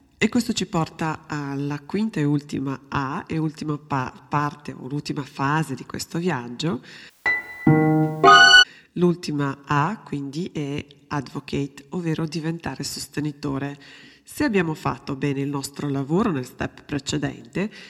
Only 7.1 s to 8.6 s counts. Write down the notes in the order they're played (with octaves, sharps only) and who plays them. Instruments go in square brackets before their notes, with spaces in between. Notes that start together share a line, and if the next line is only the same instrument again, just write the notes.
[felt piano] B6
D#3
[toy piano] G4 G5 D#6 [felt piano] F5 [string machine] F#6